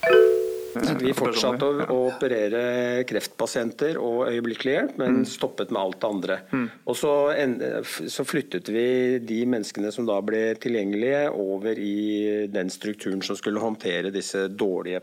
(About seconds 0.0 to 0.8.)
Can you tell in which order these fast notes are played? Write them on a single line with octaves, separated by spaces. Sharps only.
E5 B4 F#4 A4